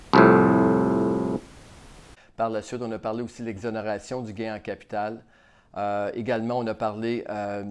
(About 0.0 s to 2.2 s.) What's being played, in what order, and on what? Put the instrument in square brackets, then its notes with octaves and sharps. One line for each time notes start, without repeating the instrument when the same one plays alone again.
[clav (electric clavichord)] C2 F2 A2